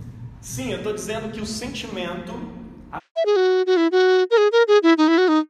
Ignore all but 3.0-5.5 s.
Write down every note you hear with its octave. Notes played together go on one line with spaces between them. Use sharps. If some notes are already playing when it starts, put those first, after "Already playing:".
E5
G#4
F#4
F#4
E4
F#4
A#4
G#4
A#4
G#4
E4
D#4
E4
F#4
D#4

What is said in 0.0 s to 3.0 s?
Sim, eu estou dizendo que o sentimento, a